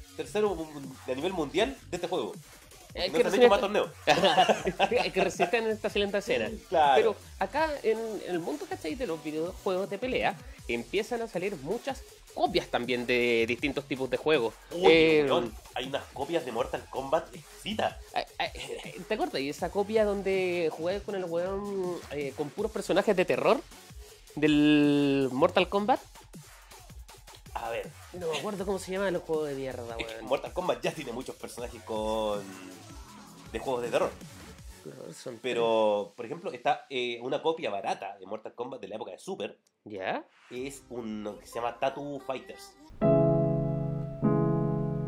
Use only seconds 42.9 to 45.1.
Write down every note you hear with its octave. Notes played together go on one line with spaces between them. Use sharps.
C#3 E3 G#3 E5
C#3 E3 G#3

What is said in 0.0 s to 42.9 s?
tercero de nivel mundial de este juego. No que hecho más que resisten en esta excelente escena. Claro. Pero acá en, en el mundo ¿cachai? de los videojuegos de pelea empiezan a salir muchas copias también de distintos tipos de juegos. Uy, Eh, hay unas copias de Mortal Kombat exquisitas. Ay, ay, ¿Te acuerdas? Y esa copia donde jugué con el weón eh, con puros personajes de terror del Mortal Kombat. A ver, No me acuerdo cómo se llama el juego de mierda, weón. Mortal Kombat ya tiene muchos personajes con de juegos de terror. Pero, por ejemplo, está eh, una copia barata de Mortal Kombat de la época de Super. ¿Ya? Es uno que se llama Tattoo Fighters.